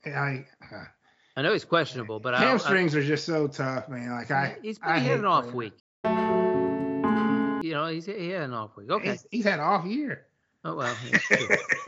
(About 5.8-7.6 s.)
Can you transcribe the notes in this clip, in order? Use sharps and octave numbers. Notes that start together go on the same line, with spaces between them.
F#3 A3
F#3
C#3
C#3
G#3 A3
C#3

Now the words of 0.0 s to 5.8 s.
I uh, I know he's questionable, but hamstrings I, I, are just so tough, man. Like I, he's I he had an off week.